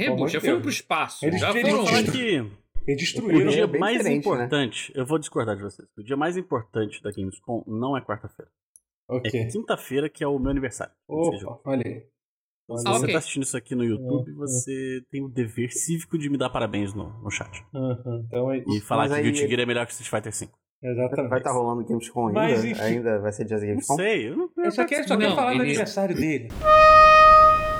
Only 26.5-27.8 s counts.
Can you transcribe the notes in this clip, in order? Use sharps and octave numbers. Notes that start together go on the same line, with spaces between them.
D#5